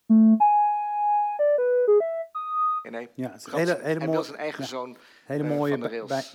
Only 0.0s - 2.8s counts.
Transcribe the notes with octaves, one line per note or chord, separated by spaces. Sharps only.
A3
G#5
D5
B4
G#4
E5
D#6